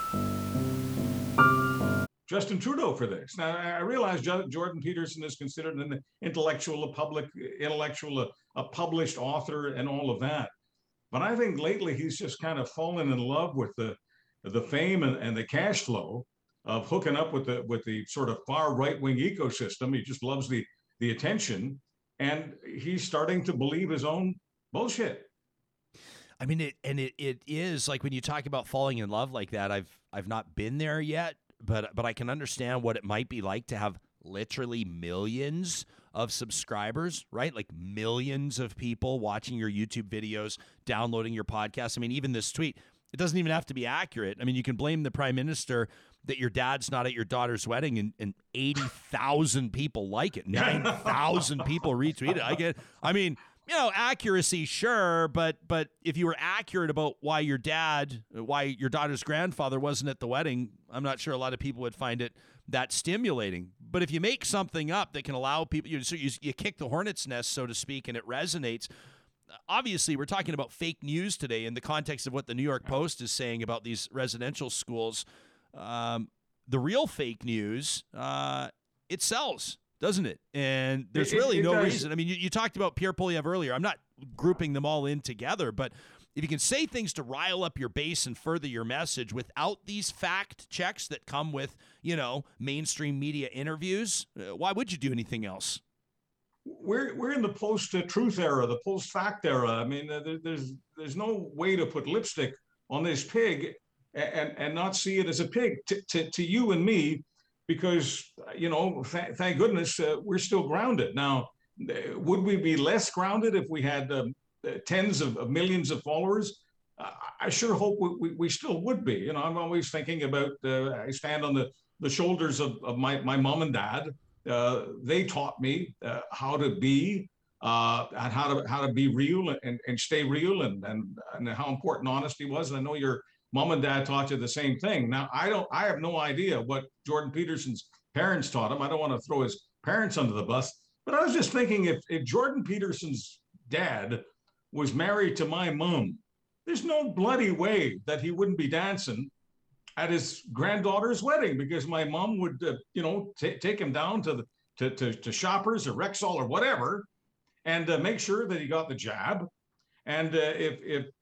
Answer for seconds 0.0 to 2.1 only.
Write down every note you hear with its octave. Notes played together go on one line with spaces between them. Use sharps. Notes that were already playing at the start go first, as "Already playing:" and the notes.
Already playing: E6
G1
C3
G1
C3 D6 F6
G1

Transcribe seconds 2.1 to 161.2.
Justin Trudeau for this. Now, I realize Jordan Peterson is considered an intellectual, a public intellectual, a, a published author, and all of that. But I think lately he's just kind of fallen in love with the the fame and, and the cash flow of hooking up with the with the sort of far right wing ecosystem. He just loves the the attention, and he's starting to believe his own bullshit. I mean, it and it, it is like when you talk about falling in love like that. I've I've not been there yet, but but I can understand what it might be like to have literally millions of subscribers, right? Like millions of people watching your YouTube videos, downloading your podcast. I mean, even this tweet, it doesn't even have to be accurate. I mean, you can blame the prime minister that your dad's not at your daughter's wedding and, and 80,000 people like it, 9,000 people retweet it. I get, I mean, you know, accuracy, sure, but but if you were accurate about why your dad, why your daughter's grandfather wasn't at the wedding, I'm not sure a lot of people would find it that stimulating. But if you make something up that can allow people, you, so you, you kick the hornet's nest, so to speak, and it resonates. Obviously, we're talking about fake news today in the context of what the New York Post is saying about these residential schools. Um, the real fake news, uh, it sells doesn't it? And there's It- really it no reason. I mean, you, you talked about Pierre Poilievre earlier. I'm not grouping them all in together, but if you can say things to rile up your base and further your message without these fact checks that come with, you know, mainstream media interviews, uh, why would you do anything else? We're we're in the post truth era, the post fact era. I mean, uh, there, there's there's no way to put lipstick on this pig and and, not see it as a pig to, to, to you and me, because you know, th- thank goodness uh, we're still grounded. Now, uh, would we be less grounded if we had um, uh, tens of, of millions of followers? Uh, I sure hope we, we, we still would be. You know, I'm always thinking about. Uh, I stand on the the shoulders of, of my my mom and dad they taught me uh, how to be uh, and how to how to be real and, and stay real and, and and how important honesty was. And I know your mom and dad taught you the same thing. Now I don't I have no idea what Jordan Peterson's parents taught him. I don't want to throw his parents under the bus, but I was just thinking if if Jordan Peterson's dad was married to my mom, there's no bloody way that he wouldn't be dancing at his granddaughter's wedding because my mom would, uh, you know, t- take him down to the to, to, to Shoppers or Rexall or whatever, and uh, make sure that he got the jab. And uh, if if